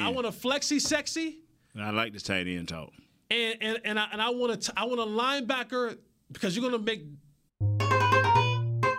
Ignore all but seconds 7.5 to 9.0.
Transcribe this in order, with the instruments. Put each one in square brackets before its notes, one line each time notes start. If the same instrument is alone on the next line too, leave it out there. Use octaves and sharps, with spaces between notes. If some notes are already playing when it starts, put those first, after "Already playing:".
[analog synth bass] G#2
[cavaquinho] C#5
C5
B4
C5
A#4
[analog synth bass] A#2 [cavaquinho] B4
[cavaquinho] C5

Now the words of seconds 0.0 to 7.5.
I want a flexy sexy, I like the tight end talk. and and and I, and I want to I want a linebacker because you're gonna make